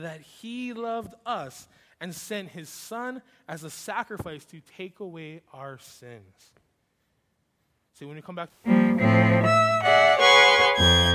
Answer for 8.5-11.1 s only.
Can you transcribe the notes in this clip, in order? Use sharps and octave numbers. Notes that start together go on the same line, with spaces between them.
F3 G3 A#3
A2 F3 C4
E5 E6
G#4 D5 E5 F#5
G#4 B4 C#5 F#5 C6 C#6
F2 G6 G#6